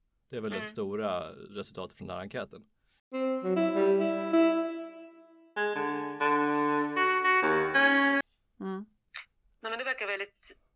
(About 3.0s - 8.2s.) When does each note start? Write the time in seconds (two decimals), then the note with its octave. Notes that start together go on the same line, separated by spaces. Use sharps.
3.13 C4
3.44 F#3
3.56 E4
3.76 G3
4.00 E4
4.33 E4
5.56 G#3
5.75 D3
6.21 D3
6.96 F#4
7.24 F#4
7.42 D#2
7.74 C#4